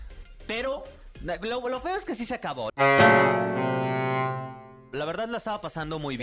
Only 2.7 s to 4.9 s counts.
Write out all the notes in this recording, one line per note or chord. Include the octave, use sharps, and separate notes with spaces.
C#3
A#2 F#3 A3
C3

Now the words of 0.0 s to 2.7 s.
Pero lo, lo feo es que sí se acabó.